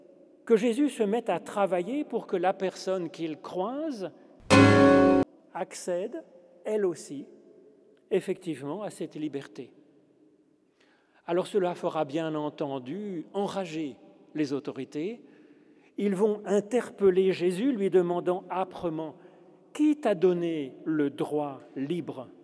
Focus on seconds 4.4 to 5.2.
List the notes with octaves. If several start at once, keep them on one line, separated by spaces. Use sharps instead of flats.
G#2 F#3 C#4 F#4 C#5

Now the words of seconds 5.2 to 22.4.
accède, elle aussi, effectivement à cette liberté. Alors cela fera bien entendu enrager les autorités. Ils vont interpeller Jésus lui demandant âprement Qui t'a donné le droit libre,